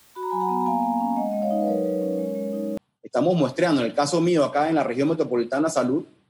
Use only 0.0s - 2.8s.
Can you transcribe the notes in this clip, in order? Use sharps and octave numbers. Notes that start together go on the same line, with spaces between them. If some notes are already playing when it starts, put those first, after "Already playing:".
F#4 B5
A#5
F#3 G#5 B5
F#5 A#5
B3
A#5
A#3 F5 G#5
A#3
C#4
G#3 D#5 F#5
G#3 D#5
C#5 F5
D#4
B4
F#3 A#4 C#5
F#3
C#4
G#3
G#3
D#4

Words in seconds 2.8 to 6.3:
Estamos muestreando, en el caso mío acá en la región metropolitana salud,